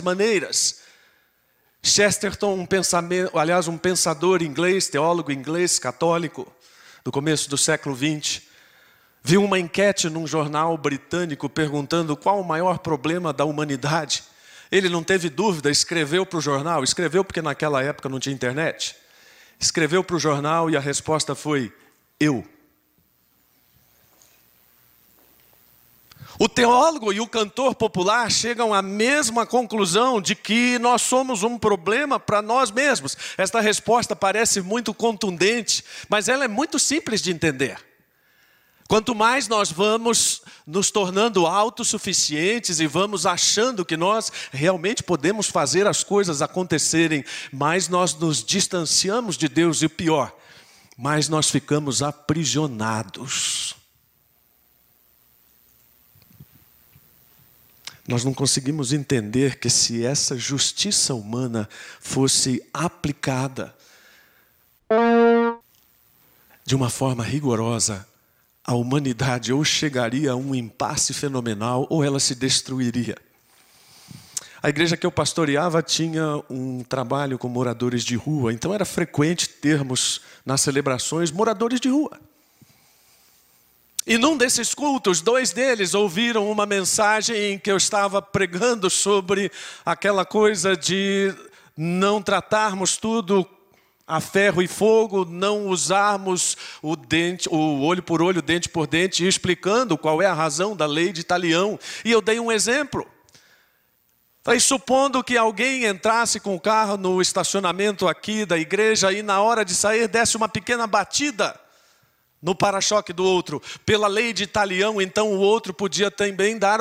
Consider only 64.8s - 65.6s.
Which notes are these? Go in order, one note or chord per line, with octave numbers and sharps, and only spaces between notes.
A3
A#3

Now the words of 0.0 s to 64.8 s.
maneiras. Chesterton, um pensamento, aliás, um pensador inglês, teólogo inglês, católico, do começo do século XX, viu uma enquete num jornal britânico perguntando qual o maior problema da humanidade. Ele não teve dúvida, escreveu para o jornal, escreveu porque naquela época não tinha internet. Escreveu para o jornal e a resposta foi: eu. O teólogo e o cantor popular chegam à mesma conclusão de que nós somos um problema para nós mesmos. Esta resposta parece muito contundente, mas ela é muito simples de entender. Quanto mais nós vamos nos tornando autossuficientes e vamos achando que nós realmente podemos fazer as coisas acontecerem, mais nós nos distanciamos de Deus e o pior, mais nós ficamos aprisionados. Nós não conseguimos entender que se essa justiça humana fosse aplicada